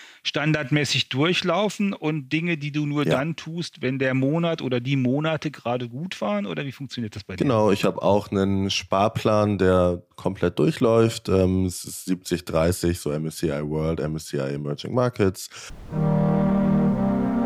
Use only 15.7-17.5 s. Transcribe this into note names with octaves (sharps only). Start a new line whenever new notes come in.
D#3 G3 A#3
C3 G3 A#3